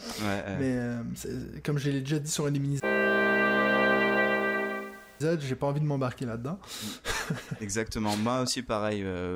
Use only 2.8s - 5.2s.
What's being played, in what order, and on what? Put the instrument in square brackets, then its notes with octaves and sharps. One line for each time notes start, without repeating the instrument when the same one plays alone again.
[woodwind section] C2 C3 G#3 G4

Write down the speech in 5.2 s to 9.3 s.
j'ai pas envie de m'embarquer là-dedans. exactement. Moi aussi, pareil.